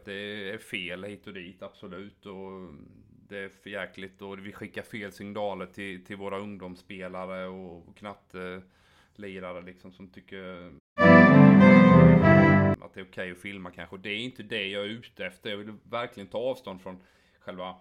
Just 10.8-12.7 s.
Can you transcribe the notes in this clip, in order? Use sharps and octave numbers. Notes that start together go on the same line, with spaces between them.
G2 F3 B3 E4 D5
G2 D3 A3 C4
C3 F3 B3 C5
E2 C3 G3
G2 D3 G3 E4